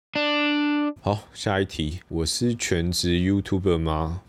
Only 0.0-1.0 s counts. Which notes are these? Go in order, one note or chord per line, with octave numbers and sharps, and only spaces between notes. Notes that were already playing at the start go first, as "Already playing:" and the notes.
D4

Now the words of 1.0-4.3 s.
好，下一题，我是全职 YouTuber 吗？